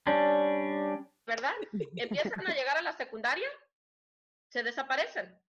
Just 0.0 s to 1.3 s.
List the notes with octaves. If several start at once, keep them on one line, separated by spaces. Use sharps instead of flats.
G3 C#4 D4